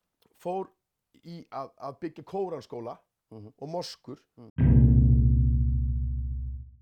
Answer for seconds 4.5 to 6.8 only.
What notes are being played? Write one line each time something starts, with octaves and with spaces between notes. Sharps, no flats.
E1 C2 A#2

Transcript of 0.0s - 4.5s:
fór í að, að byggja kóranskóla og moskur